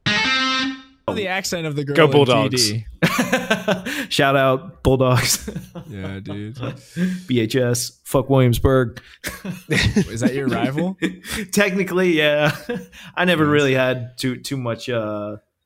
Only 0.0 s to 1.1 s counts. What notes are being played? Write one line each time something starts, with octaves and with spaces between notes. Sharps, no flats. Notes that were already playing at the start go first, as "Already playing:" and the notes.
G#3
A4
C4